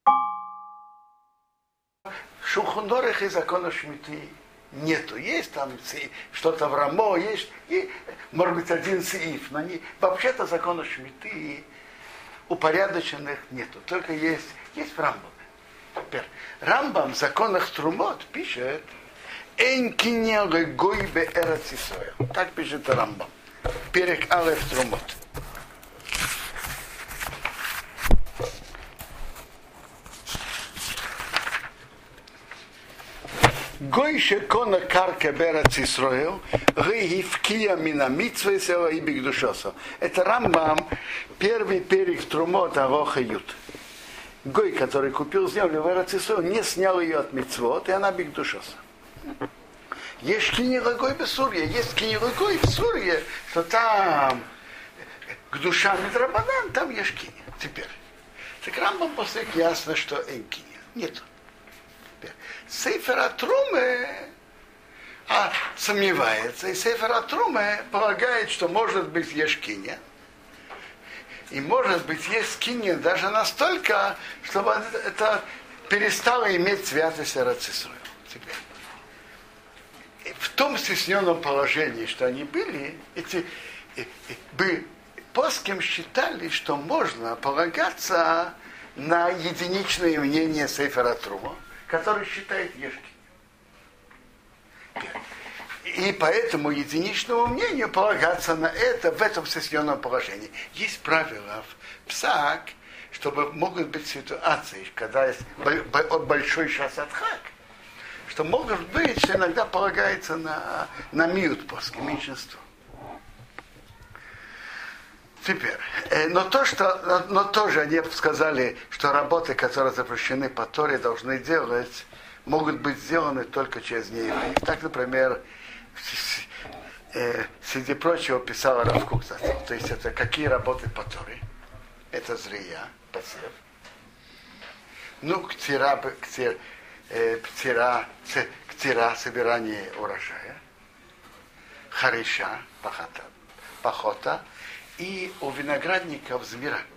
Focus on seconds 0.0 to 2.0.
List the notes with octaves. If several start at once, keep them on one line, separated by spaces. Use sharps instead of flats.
G#5 C6 D6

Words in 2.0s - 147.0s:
Шухонорах и закона Шмиты нету. Есть там что-то в Рамо, есть, и, может быть, один сииф, но не, вообще-то закона Шмиты упорядоченных нету. Только есть, есть в Рамбаме. Теперь, Рамбам в законах Трумот пишет, Энкине гой бе. Так пишет Рамбам. Перек Алеф Трумот. Гой шекона карка берац Исроил, гивкия мина митсвы села и бигдушоса. Это Рамбам, первый перек Трумот Ароха Ют. Гой, который купил землю в Эрацису, не снял ее от мицвод, и она бигдушоса. Есть кинирогой в Сурье, есть кинирогой в Сурье, что там к душам Митрабанан, там есть кини. Теперь. Так Рамбам после ясно, что энкини. Нет. Сейфера Трумы а сомневается, и Сейфера Трумы полагает, что может быть Ешкиня, и может быть есть кинья даже настолько, чтобы это перестало иметь святость Арацисуя. Теперь. В том стесненном положении, что они были, эти бы плоским считали, что можно полагаться на единичное мнение Сейфера Трума, который считает Ешки. И поэтому единичному мнению полагаться на это в этом стесненном положении. Есть правила в ПСАК, чтобы могут быть ситуации, когда есть большой шасадхак, что может быть, что иногда полагается на, на миют после меньшинство. Теперь, э, но то, что, но тоже они сказали, что работы, которые запрещены по Торе, должны делать, могут быть сделаны только через неевреев. Так, например, э, среди прочего писал Равкук. То есть это какие работы по Торе? Это зрия, посев. Ну, ктира, ктир, э, ктира, ктира, собирание урожая. Хариша, пахота, пахота. И у виноградников змира,